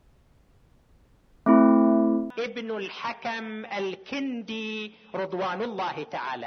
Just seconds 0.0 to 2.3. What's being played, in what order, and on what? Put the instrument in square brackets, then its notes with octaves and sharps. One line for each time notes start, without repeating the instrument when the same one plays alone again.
[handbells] A3 C4 E4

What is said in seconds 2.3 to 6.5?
ابن الحكم الكندي رضوان الله تعالى